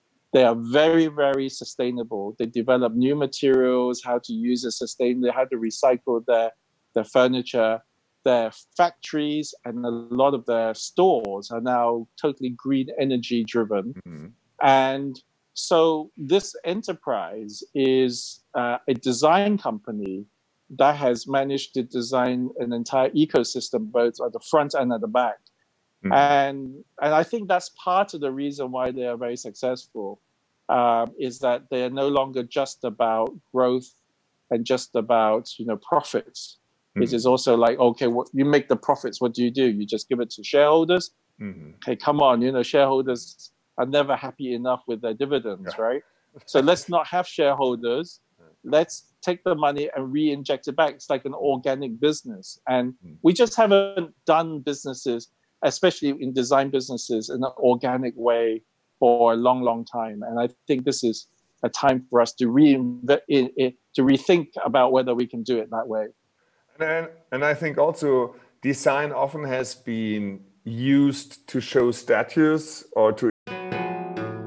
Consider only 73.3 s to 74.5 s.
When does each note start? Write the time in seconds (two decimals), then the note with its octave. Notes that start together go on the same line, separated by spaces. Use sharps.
73.47 F#3 B3
73.72 F3 F#3 G#3 B3
74.17 A2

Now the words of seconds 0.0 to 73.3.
They are very, very sustainable. They develop new materials, how to use it sustainably, how to recycle their, their furniture. Their factories and a lot of their stores are now totally green energy driven. Mm-hmm. And so this enterprise is uh, a design company that has managed to design an entire ecosystem, both at the front and at the back. Mm-hmm. And and I think that's part of the reason why they are very successful, um, is that they are no longer just about growth and just about you know profits. Mm-hmm. It is also like okay, what you make the profits. What do you do? You just give it to shareholders. Mm-hmm. Okay, come on, you know shareholders are never happy enough with their dividends, yeah. right? so let's not have shareholders. Let's take the money and re-inject it back. It's like an organic business, and mm. we just haven't done businesses especially in design businesses, in an organic way for a long, long time. And I think this is a time for us to to rethink about whether we can do it that way. And, and I think also design often has been used to show status or to